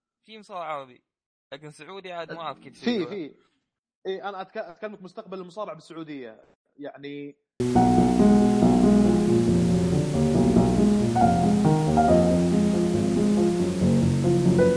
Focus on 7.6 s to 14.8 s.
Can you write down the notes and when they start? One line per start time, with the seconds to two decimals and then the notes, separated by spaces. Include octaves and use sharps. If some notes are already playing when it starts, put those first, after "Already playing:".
Already playing: B2
7.75 B1 F#5
7.98 B1
8.19 G#3
8.40 B2
8.62 B1
8.83 G#3
9.04 F3
9.27 A#2
9.48 F1
9.71 F#3
9.92 D3
10.13 D#2
10.35 B1
10.56 B1
10.77 G#3
11.00 A#2
11.16 F#5
11.21 F1 F5
11.43 G#3
11.64 D#3
11.87 D#2
11.97 F5
12.08 F2 D#5
12.30 F2
12.52 G#3
12.73 F3
12.94 G#1
13.16 G#3
13.37 F3
13.59 F#2
13.81 F#1
14.02 F#1
14.24 F3
14.45 F#2
14.58 B4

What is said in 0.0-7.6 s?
في مصارع عربي لكن سعودي عاد ما أعرف كيف في. في اي أنا أتكلمك مستقبل المصارعة بالسعودية يعني